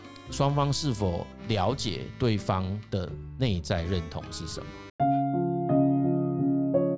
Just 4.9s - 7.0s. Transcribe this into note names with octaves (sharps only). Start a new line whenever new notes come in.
C#3 F5
F3
C#3 D#5
F3
C#3
F3 C#5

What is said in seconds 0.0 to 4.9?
双方是否了解对方的内在认同是什么？